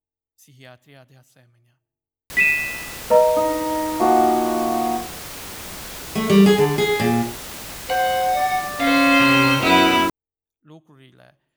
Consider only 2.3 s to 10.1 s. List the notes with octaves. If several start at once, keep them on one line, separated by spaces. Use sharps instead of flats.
B6 D#7 E7
B4 D#5 A#5
D#4
F3 A#3 F#4
A3
G3
G#4
D3
G#4
A#2
C5 F#5
D5
C#4 C5 F5
C3
F#2 B3 E4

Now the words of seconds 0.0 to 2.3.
Psihiatria de asemenea.